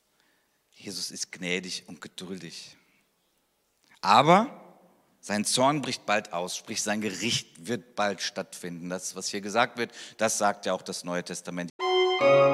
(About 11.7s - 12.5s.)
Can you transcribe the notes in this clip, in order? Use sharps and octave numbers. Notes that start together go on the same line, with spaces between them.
F#4 C6
C#3 C#4 C#5 D#6